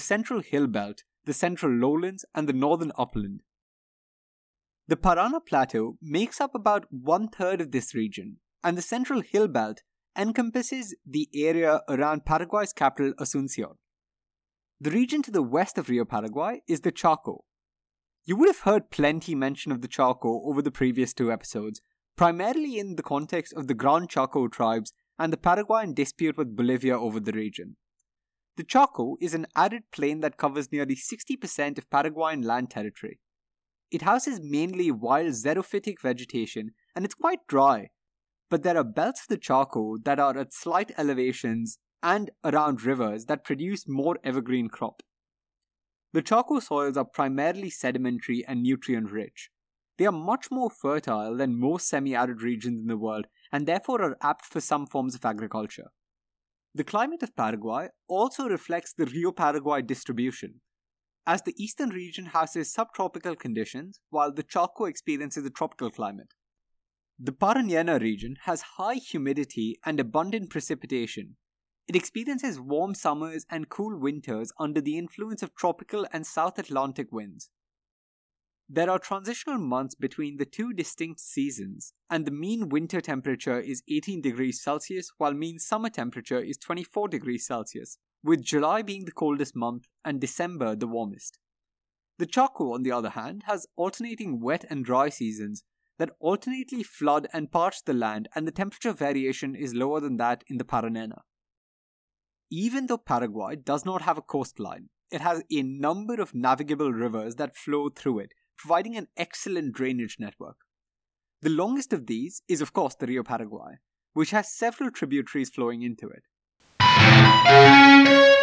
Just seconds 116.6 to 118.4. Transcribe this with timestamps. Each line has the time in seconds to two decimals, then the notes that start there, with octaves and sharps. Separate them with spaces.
116.81 D2 B5
116.99 A2 C3
117.25 B5
117.46 G#4 F5
117.65 C#4
118.06 C#5